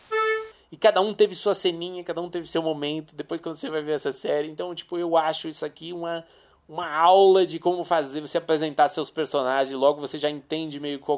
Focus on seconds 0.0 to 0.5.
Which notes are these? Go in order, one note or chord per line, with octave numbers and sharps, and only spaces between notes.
A4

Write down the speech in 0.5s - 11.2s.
E cada um teve sua ceninha, cada um teve seu momento, depois quando você vai ver essa série. Então, tipo, eu acho isso aqui uma, uma aula de como fazer você apresentar seus personagens. Logo você já entende meio qual